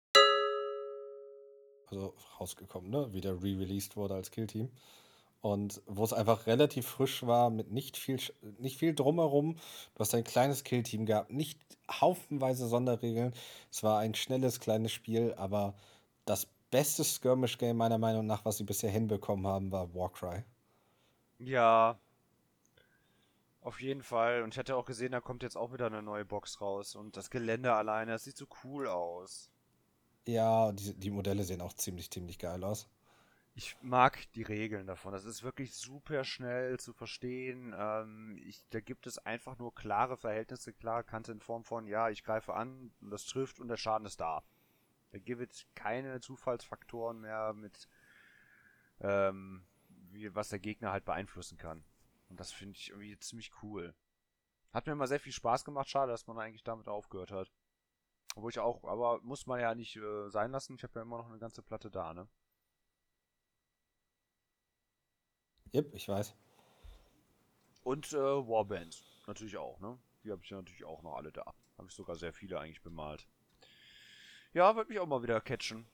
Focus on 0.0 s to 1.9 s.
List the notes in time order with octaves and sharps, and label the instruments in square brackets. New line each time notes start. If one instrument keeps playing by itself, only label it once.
[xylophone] G#4 C#5 D#6 E6 B6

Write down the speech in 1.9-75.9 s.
Also rausgekommen, ne? Wieder re-released wurde als Killteam und wo es einfach relativ frisch war, mit nicht viel, nicht viel drumherum. Du hast ein kleines Killteam gehabt, nicht haufenweise Sonderregeln. Es war ein schnelles, kleines Spiel, aber das beste Skirmish-Game meiner Meinung nach, was sie bisher hinbekommen haben, war Warcry. Ja. Auf jeden Fall. Und ich hatte auch gesehen, da kommt jetzt auch wieder eine neue Box raus. Und das Gelände alleine, das sieht so cool aus. Ja, die, die Modelle sehen auch ziemlich, ziemlich geil aus ich mag die Regeln davon. Das ist wirklich super schnell zu verstehen. Ähm, ich, da gibt es einfach nur klare Verhältnisse, klare Kante in Form von, ja, ich greife an und das trifft und der Schaden ist da. Da gibt es keine Zufallsfaktoren mehr mit, ähm, wie, was der Gegner halt beeinflussen kann. Und das finde ich irgendwie ziemlich cool. Hat mir immer sehr viel Spaß gemacht. Schade, dass man eigentlich damit aufgehört hat. Wo ich auch, aber muss man ja nicht äh, sein lassen. Ich habe ja immer noch eine ganze Platte da, ne? Yep, ich weiß. Und äh, Warband natürlich auch, ne? Die habe ich ja natürlich auch noch alle da. Habe ich sogar sehr viele eigentlich bemalt. Ja, wird mich auch mal wieder catchen.